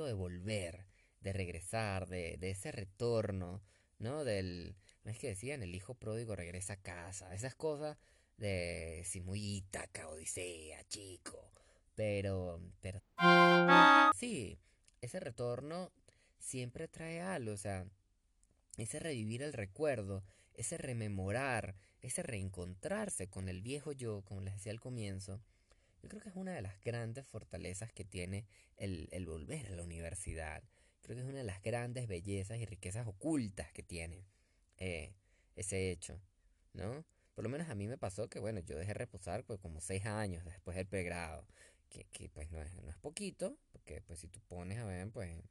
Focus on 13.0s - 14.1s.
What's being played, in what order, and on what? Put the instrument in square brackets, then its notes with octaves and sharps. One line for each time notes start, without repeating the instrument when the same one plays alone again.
[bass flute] F3 [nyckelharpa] F5 G5 [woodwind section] C6
[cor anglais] C#4 [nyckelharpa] D#4 A5 [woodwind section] D#6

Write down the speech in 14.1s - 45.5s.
sí, ese retorno siempre trae algo, o sea, ese revivir el recuerdo, ese rememorar, ese reencontrarse con el viejo yo, como les decía al comienzo, yo creo que es una de las grandes fortalezas que tiene el, volver a la universidad. Creo que es una de las grandes bellezas y riquezas ocultas que tiene eh, ese hecho, ¿no? Por lo menos a mí me pasó que, bueno, yo dejé reposar pues, como seis años después del pregrado, que, que pues no es, no es poquito, porque pues si tú pones a ver, pues